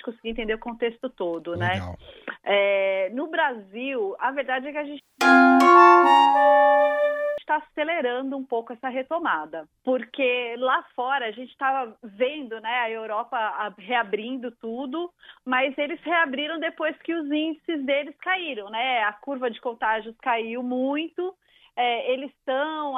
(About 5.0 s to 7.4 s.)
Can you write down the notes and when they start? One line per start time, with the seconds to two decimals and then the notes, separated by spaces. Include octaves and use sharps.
5.21 C4 F4 G#5
5.60 F4 C#5
5.75 A5
6.03 C#4 A#5
6.34 D5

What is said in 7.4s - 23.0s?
está acelerando um pouco essa retomada, porque lá fora a gente estava vendo né, a Europa reabrindo tudo, mas eles reabriram depois que os índices deles caíram, né? A curva de contágios caiu muito, é, eles estão